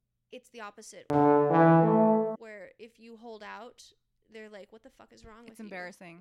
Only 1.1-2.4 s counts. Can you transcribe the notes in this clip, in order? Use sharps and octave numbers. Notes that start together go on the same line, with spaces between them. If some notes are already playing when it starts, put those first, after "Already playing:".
Already playing: D3
E3
A3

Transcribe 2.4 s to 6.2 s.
Where if you hold out, they're like, "What the fuck is wrong with It's you?" embarrassing.